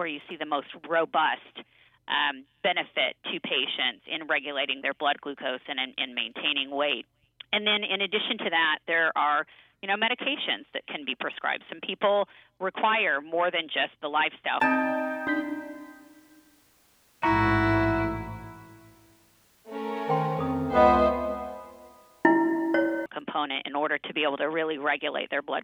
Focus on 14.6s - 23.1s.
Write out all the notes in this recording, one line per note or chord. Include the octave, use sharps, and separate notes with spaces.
C4 D#4 G5 A5
D4 D#4 G6 B6
A1 G#2 E4 F#4 A#5 C#6
A3 C#4 A#4
D#3 C5 G5 C6
F2 A4 D#6
C#2 B3 C5 D#5 E5 G5 G#5
E4
C#5